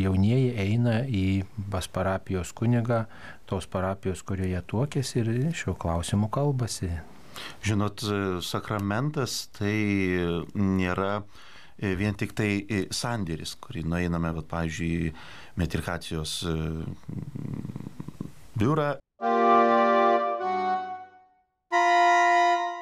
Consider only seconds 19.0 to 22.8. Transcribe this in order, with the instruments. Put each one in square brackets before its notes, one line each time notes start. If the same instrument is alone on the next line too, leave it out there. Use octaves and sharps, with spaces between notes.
[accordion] A#3 F4 G4 [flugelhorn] D5
[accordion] G2 F#4 F#5
[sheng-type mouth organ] F4 A#5 B5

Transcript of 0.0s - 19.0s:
jaunieji eina į pas parapijos kunigą, tos parapijos, kurioje tuokėsi ir šiuo klausimu kalbasi. Žinot, sakramentas tai nėra E, vien tik tai e, sandėris, kurį nueiname, bet, pavyzdžiui, metrikacijos e, biurą